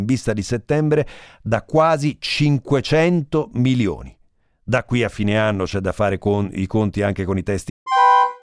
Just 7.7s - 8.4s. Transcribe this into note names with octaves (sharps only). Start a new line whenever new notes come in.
B4 G5 C6